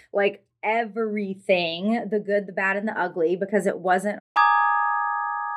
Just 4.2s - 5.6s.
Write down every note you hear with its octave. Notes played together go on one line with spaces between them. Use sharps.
G#5 A#5 D6 D#6 G#6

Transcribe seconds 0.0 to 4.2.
like everything the good, the bad, and the ugly, because it wasn't